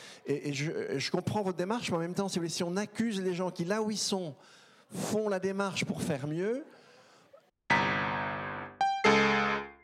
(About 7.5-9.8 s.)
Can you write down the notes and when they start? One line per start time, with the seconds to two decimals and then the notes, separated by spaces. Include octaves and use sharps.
7.70 G1 C2 A#5 B6
8.81 G5
9.04 C#2 G#3 G#4 A4 C7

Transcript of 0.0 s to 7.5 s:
Et, je, comprends votre démarche, mais en même temps, si, on accuse les gens qui, là où ils sont, font la démarche pour faire mieux,